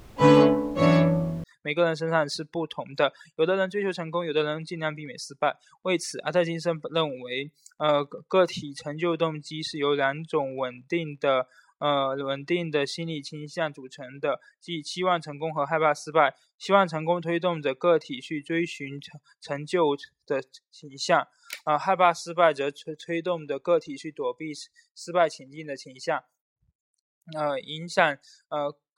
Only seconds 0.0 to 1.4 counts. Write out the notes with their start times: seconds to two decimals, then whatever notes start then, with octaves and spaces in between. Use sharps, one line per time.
0.19 D3 A3 C#4 B4
0.77 F#2 E3 B3 D4 C#5